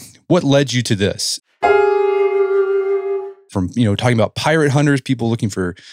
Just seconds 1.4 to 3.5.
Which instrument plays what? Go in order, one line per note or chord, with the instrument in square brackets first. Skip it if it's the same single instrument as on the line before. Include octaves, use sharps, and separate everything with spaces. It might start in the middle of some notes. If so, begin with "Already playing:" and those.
[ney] G4 [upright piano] G#4 F5